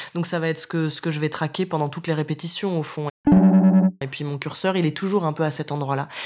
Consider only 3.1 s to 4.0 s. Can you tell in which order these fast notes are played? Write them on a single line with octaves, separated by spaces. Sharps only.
D4 F#3 G3